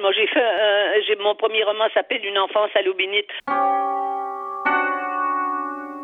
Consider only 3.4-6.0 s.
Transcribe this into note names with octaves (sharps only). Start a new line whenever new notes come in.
C#4 G4
C#4 D4 F#4 F#5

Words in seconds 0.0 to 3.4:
Moi, j'ai fait, euh, j'ai mon premier roman s'appelle Une enfance à l'eau bénite.